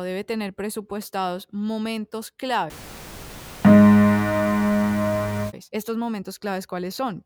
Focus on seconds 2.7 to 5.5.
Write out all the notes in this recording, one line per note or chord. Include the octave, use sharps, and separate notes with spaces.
G#2 G#3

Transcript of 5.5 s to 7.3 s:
estos momentos claves, ¿cuáles son?